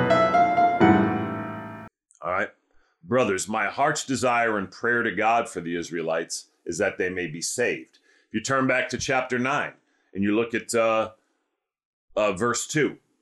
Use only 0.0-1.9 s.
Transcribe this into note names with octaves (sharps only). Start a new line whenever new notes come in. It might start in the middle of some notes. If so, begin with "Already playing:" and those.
Already playing: E2 B2 F#3 B4
E5
F5
F5
A1 G#2 E3 G3 F#5